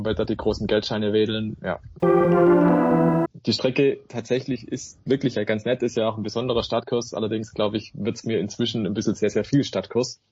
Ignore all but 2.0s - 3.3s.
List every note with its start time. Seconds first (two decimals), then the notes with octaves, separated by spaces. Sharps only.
2.02 F3 G4
2.25 F3
2.32 F4
2.47 D4
2.61 E4
2.68 B3
2.91 E3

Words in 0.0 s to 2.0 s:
weil da die großen Geldscheine wedeln, ja.